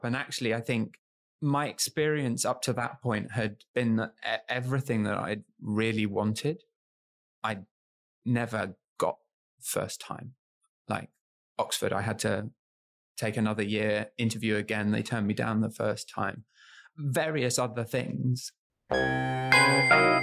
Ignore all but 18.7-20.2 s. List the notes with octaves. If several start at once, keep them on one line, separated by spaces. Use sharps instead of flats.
C2 C3 G5 G#6
C#3 B4 C5 G#5 G6 C7
D#3 F#3 E4 D#5 F5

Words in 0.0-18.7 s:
And actually, I think my experience up to that point had been that everything that I really wanted. I never got first time. Like Oxford, I had to take another year, interview again. They turned me down the first time. Various other things